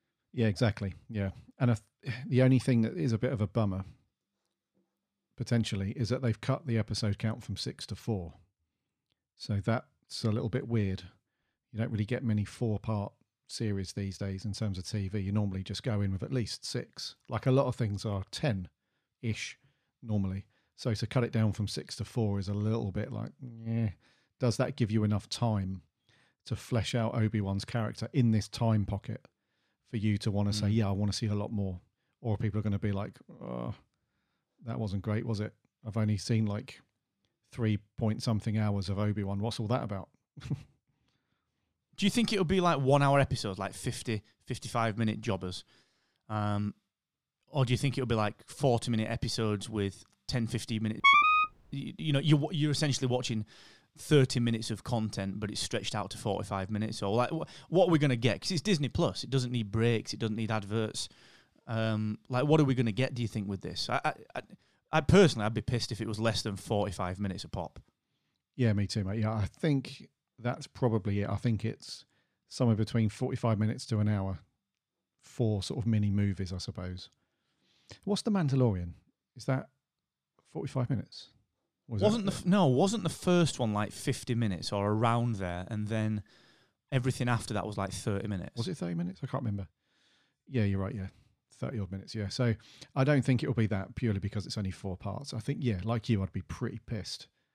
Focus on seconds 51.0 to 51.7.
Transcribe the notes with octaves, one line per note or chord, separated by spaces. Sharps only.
C#6
D6
D#6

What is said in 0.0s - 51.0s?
Yeah, exactly. Yeah, and the only thing that is a bit of a bummer potentially is that they've cut the episode count from six to four. So that's a little bit weird. You don't really get many four part series these days in terms of TV. You normally just go in with at least six. Like a lot of things are 10 ish normally. So to cut it down from six to four is a little bit like, yeah. Does that give you enough time to flesh out Obi Wan's character in this time pocket for you to want to say, hmm. yeah, I want to see a lot more? Or people are going to be like, oh, that wasn't great, was it? I've only seen like three point something hours of Obi Wan. What's all that about? Do you think it'll be like one hour episodes, like 50, 55 minute jobbers? Um, or do you think it'll be like 40 minute episodes with 10, 15 minutes?